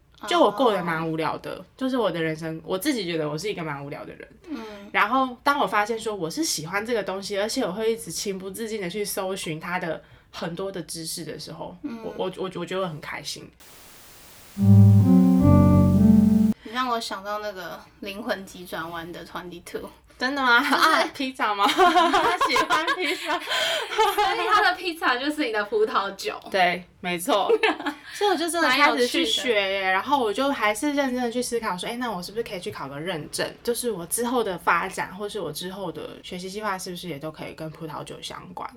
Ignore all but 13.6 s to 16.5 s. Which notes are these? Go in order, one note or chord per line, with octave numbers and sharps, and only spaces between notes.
G#2 G3
F#3 C4
F#1 D4
G3 A3